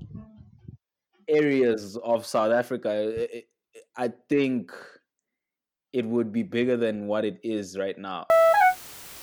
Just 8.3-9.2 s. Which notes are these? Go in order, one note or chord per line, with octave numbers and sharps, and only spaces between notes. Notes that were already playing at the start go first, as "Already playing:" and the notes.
Already playing: E5
G#5
F#5